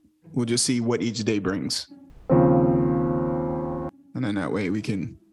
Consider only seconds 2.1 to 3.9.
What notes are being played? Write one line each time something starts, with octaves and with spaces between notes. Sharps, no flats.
D#2 C#3 F3 C4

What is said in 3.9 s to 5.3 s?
and then that way we can